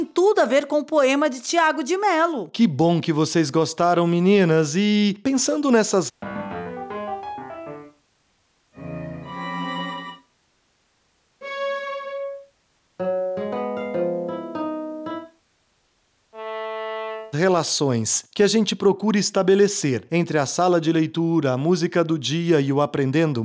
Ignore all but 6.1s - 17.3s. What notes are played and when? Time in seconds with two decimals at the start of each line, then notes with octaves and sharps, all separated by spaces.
6.22 C2
6.36 G2
6.51 F2
6.65 B3
6.77 G4
6.90 G#3
7.07 G4
7.23 G#5
7.38 C3
7.50 E4
7.66 D3
8.75 E2 C#3 D#5
9.26 F3 C4 C#4 B5 D6 A#6
11.44 C#5
12.99 F#3
13.37 G#3
13.52 B3
13.77 F5
13.94 F3
14.28 E4
14.55 D#4
15.06 E4
16.35 A3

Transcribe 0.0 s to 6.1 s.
tudo a ver com o poema de Tiago de Melo. Que bom que vocês gostaram, meninas. E pensando nessas